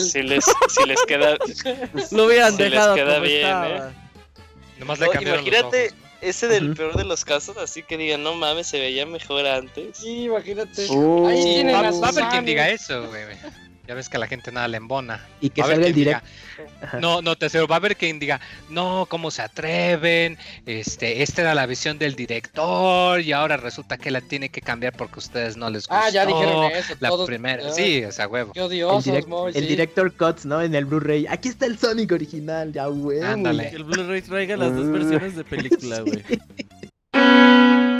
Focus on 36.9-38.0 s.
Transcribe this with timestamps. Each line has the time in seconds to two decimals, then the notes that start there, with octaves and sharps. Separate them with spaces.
37.13 B3 C#4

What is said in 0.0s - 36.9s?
Si les, si les queda. Lo hubieran Si les dejado queda como bien, estaba. Nomás le No, cambiaron los imagínate ojos. ese del Ujú. peor de los casos, así que digan, no mames, se veía mejor antes. Sí, imagínate. Uh, Ahí tienen va, va a haber quien diga eso, güey. Ya ves que a la gente nada le embona. y que Va a haber salga el directo. diga. No, no, te va a haber quien diga, no, ¿cómo se atreven? Este, esta era la visión del director y ahora resulta que la tiene que cambiar porque a ustedes no les gustó. Ah, ya dijeron eso. La todos, primera, sí, o sea, huevo. Qué El, odiosos, direct- el sí. director cuts, ¿no? En el Blu-ray. Aquí está el Sonic original, ya, güey. Ándale. Que el Blu-ray traiga las dos versiones de película, güey.